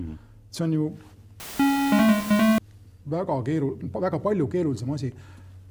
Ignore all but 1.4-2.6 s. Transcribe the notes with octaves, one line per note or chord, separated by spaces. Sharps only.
C#4
G#3
A3
G#3
G#3
A3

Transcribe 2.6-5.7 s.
väga keeru-, väga palju keerulisem asi.